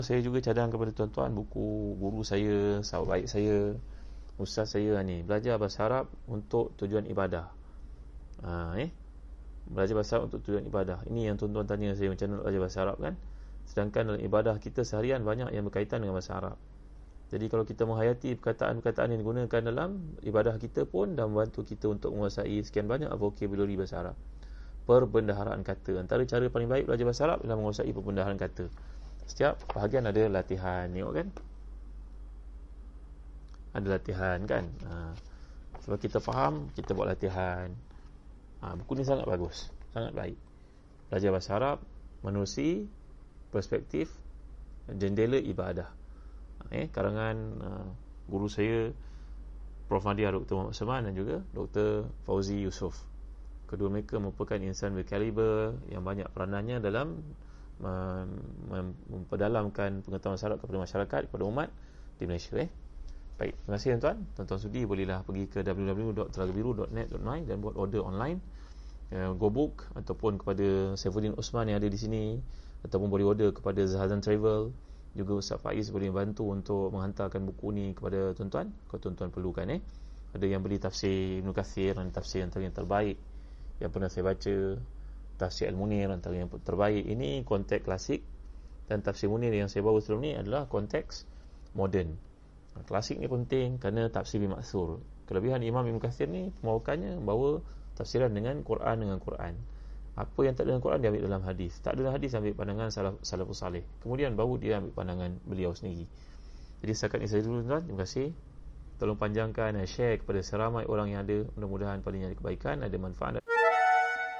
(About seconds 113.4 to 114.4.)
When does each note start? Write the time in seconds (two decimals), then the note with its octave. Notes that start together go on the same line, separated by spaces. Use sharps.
113.49 A#4
113.56 A5
113.64 E5
113.71 F#5